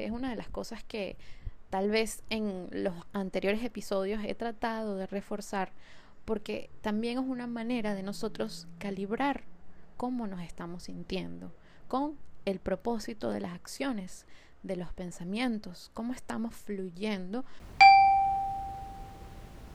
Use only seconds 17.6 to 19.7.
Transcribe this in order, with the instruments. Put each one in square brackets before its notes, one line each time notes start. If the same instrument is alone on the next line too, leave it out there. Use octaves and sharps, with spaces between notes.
[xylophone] G5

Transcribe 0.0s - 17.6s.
Es una de las cosas que tal vez en los anteriores episodios he tratado de reforzar, porque también es una manera de nosotros calibrar cómo nos estamos sintiendo, con el propósito de las acciones, de los pensamientos, cómo estamos fluyendo